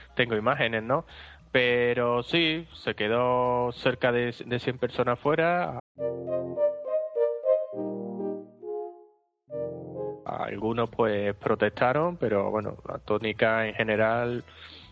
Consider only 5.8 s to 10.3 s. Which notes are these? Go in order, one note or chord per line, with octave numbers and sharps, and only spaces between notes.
F2 C3 F3 A#4 D5
C5 D#5
A#4 D5
C5 D#5
A#4 D5
C5 D#5
A#2 G3 A#3 D#4 G4
D#4 G4
F4 G#4
F2 C3 D#3 A#4 D5
G#4 C5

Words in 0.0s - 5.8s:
tengo imágenes, ¿no? Pero sí, se quedó cerca de, de 100 personas fuera.